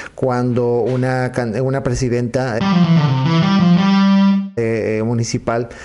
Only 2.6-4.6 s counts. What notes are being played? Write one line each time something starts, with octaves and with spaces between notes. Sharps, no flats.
G3
F3
E3
D3
C3
E3
G3
F3
G3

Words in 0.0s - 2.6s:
cuando una, una presidenta